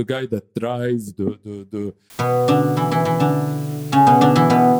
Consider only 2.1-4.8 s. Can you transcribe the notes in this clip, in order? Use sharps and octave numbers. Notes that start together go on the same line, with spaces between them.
B2 B3
D3 D4
E3 E4
E3 E4
E3 E4
D3 D4
C#3 C#4
B2 B3
D3 D4
E3 E4
B2 B3